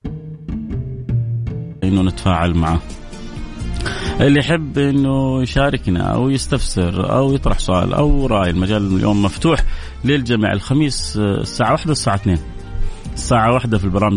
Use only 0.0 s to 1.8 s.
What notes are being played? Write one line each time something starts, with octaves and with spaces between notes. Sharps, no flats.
D3 D#3
A3 D#4
D#1 C3
A#2
D3 E3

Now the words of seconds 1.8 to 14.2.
إنه نتفاعل معه. اللي يحب إنه يشاركنا أو يستفسر أو يطرح سؤال أو رأي المجال اليوم مفتوح للجميع. الخميس الساعة واحدة والساعة اثنين. الساعة واحدة في البرامج